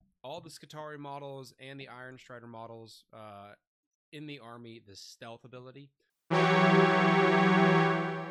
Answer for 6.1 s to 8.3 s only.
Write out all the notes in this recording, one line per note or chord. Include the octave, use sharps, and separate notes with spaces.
E3 F#3 G4 C#5